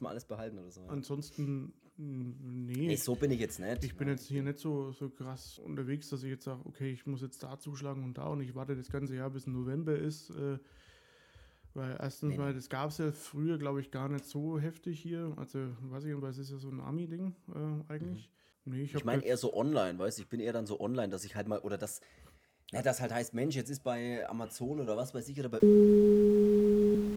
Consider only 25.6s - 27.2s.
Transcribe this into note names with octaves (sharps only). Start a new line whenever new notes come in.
G#3